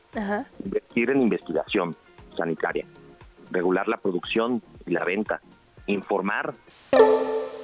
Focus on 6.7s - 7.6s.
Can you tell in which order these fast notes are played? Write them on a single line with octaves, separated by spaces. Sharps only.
C4 D5 A4